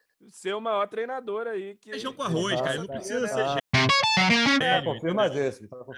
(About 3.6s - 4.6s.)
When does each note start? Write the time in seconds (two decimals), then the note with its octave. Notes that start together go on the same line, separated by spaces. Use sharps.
3.74 C3
3.89 C#5
4.03 A5
4.17 F#3
4.30 A#3
4.47 C#4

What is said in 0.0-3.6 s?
ser o maior treinador aí. Que... Feijão com arroz, cara, ele não precisa ser gênio.